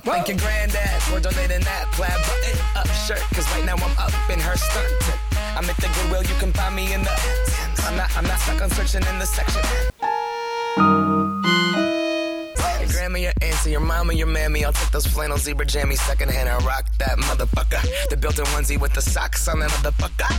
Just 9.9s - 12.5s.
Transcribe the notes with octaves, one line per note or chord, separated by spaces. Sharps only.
A#4 G#5 A5
F#2 D#3 G3 D#6 F6
F3 C6 F#6
E4 D#5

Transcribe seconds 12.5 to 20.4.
Your grandma, your auntie, your mama, your mammy. I'll take those flannel zebra jammies secondhand and rock that motherfucker. The built-in onesie with the socks on that motherfucker.